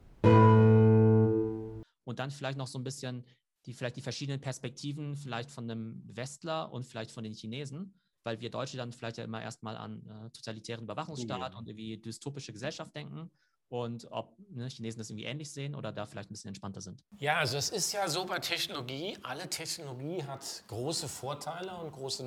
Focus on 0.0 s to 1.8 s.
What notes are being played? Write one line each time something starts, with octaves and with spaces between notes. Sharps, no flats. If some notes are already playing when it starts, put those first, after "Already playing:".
A2 B4